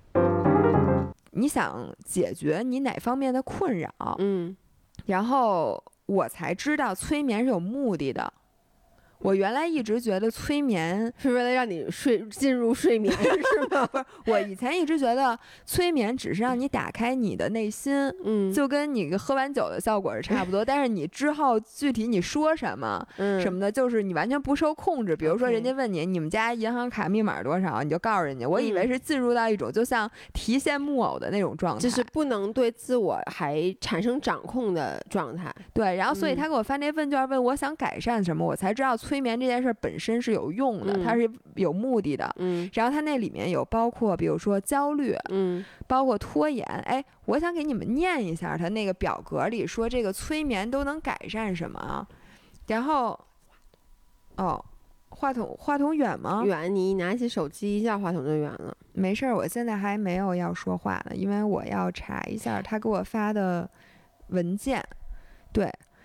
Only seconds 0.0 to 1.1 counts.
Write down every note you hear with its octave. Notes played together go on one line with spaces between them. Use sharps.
G2 F3 C4
G2 D#3 G3 C#4
G#4
A#4
F2 C#3 G3 G#4
C5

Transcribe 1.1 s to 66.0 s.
你想解决你哪方面的困扰？嗯然后我才知道催眠是有目的的。我原来一直觉得催眠，是为了让你睡进入睡眠 是吗？不是我以前一直觉得催眠只是让你打开你的内心，嗯，就跟你喝完酒的效果是差不多。但是你之后具体你说什么嗯什么的，就是你完全不受控制。比如说人家问你你们家银行卡密码多少，你就告诉人家。我以为是进入到一种就像提线木偶的那种状态，就是不能对自我还产生掌控的状态。对，然后所以嗯他给我发那问卷，问我想改善什么，我才知道催眠这件事本身是有用的，嗯它是有目的的。嗯然后它那里面有包括，比如说焦虑，嗯包括拖延。哎，我想给你们念一下它那个表格里说这个催眠都能改善什么啊？然后，哦，话筒话筒远吗？远，你一拿起手机，一下话筒就远了。没事儿，我现在还没有要说话呢，因为我要查一下他给我发的文件。对，